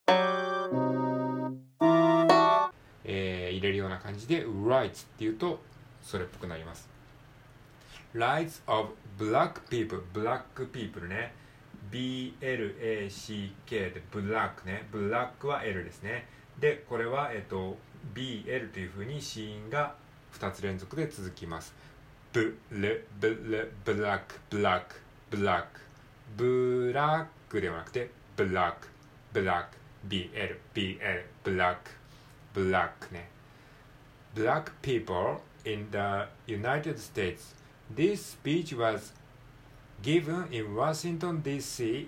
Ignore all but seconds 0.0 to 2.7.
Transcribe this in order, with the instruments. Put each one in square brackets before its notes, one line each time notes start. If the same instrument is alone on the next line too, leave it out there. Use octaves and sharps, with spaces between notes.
[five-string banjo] F#3 [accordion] G3 D6 G6
[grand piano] C3 [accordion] D#4
[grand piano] E3 [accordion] F4 A#5 D6 [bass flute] E5
[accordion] G3 A5 D6 [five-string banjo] F#4